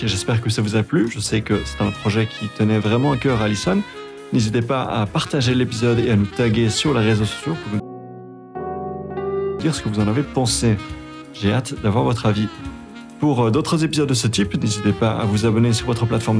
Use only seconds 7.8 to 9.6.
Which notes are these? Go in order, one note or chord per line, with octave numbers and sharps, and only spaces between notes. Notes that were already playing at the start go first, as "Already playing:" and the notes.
Already playing: B2 F#3 A3 C4 F#4
E2 D3 G3 F#4
F#4
G4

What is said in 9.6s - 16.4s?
dire ce que vous en avez pensé. J'ai hâte d'avoir votre avis. Pour euh, d'autres épisodes de ce type, n'hésitez pas à vous abonner sur votre plateforme